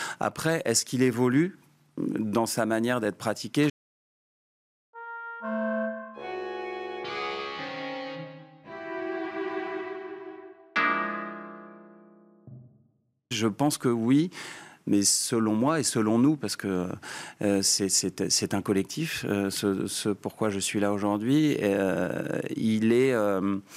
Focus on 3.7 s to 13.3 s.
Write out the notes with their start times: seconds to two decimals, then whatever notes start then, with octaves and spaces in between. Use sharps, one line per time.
4.95 A#4
5.43 A3 C5
6.16 C#2 F#4 G#5
7.05 C#4 G#4 F#5 D6
7.58 D#3 C4 C#4
8.65 E4 F#4 G4
10.76 F3 G#3 A#3 D4 E4